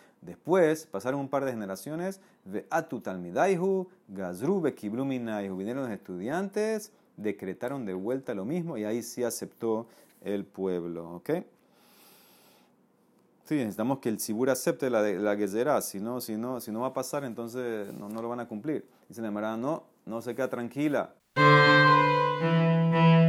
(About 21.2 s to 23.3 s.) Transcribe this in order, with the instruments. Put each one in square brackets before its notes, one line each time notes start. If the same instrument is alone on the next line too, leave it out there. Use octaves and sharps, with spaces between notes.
[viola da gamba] D3 [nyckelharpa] C5
[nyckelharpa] B4
[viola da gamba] E3
E3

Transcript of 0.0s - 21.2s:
Después, pasaron un par de generaciones, ve atu talmidaihu, gazru kiblu minaihu. Vinieron los estudiantes decretaron de vuelta lo mismo y ahí sí aceptó el pueblo. ¿Ok? Sí, necesitamos que el Sibur acepte la, la Gezerá, si no, si, no, si no va a pasar, entonces no, no lo van a cumplir. Dice la Emara, no, no se queda tranquila.